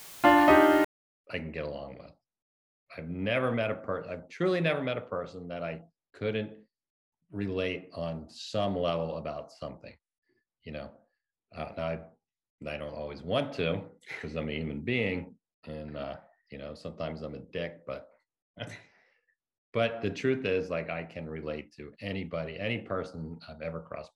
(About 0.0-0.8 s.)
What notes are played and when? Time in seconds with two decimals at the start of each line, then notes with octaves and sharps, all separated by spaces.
0.24 D4 F4
0.48 D#4 G4